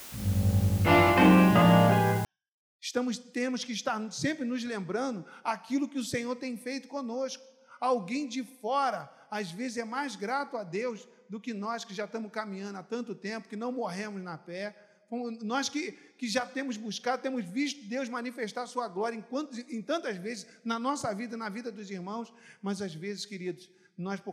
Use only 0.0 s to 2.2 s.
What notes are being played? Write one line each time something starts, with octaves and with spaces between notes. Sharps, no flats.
G#1 F#2
E3 D4 F4
F#3 G#3 C4 D#4 G4 A#4 C5
A2 F3 A#3 D4 E4
G4 B4 G#5